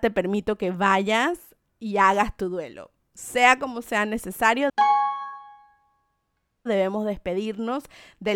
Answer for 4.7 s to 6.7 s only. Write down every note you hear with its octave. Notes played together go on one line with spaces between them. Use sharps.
G#5 C#6